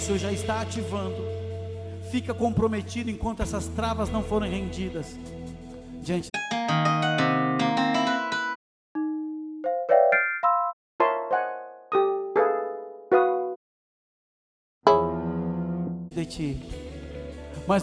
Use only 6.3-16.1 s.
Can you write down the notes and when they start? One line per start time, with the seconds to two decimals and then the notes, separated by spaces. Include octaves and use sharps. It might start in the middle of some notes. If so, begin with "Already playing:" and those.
6.34 G#5
6.51 A#3
6.68 D#3
6.85 D#5
7.02 F#5
7.18 C3
7.59 A#3
7.77 C4
7.94 E4
8.07 B4
8.32 B4
8.95 D#4
9.64 C5 F5
9.89 B4 C#5 D5 E5 F5 G5
10.12 F6 G6 A6 C7 D7
10.43 F5 B5 C6 E6
11.00 F4 A#4 C#5 E5 A5 C6
11.31 C5 D#5 F#5 G#5
11.92 G4 A4 D#6
12.36 G#4 A4 B4 F5
13.12 F#4 B4 F5 D#6
14.87 E2 F3 E4 G#4 C#5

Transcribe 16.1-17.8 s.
de Ti. Mas